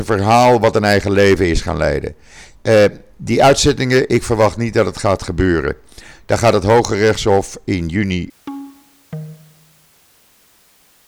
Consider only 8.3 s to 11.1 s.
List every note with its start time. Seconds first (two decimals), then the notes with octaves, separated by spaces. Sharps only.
8.47 C#4
9.13 D#3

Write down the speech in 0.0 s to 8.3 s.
een verhaal wat een eigen leven is gaan leiden. Uh, die uitzettingen, ik verwacht niet dat het gaat gebeuren. Daar gaat het Hoge Rechtshof in juni